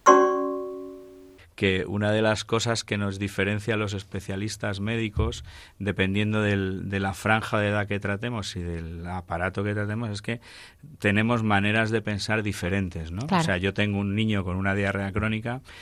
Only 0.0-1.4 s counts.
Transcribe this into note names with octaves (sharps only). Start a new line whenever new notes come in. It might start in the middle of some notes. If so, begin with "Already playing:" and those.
C#4 F#4 D5 C6 C#6 E6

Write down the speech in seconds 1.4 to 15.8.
que una de las cosas que nos diferencia a los especialistas médicos, dependiendo del, de la franja de edad que tratemos y del aparato que tratemos, es que tenemos maneras de pensar diferentes, ¿no? O sea, yo tengo un niño con una diarrea crónica